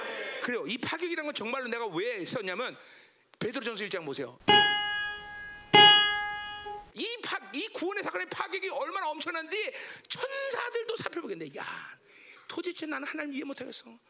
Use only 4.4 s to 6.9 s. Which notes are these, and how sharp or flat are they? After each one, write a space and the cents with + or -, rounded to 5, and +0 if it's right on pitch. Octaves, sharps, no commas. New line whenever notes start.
G#4 -5
G#4 -5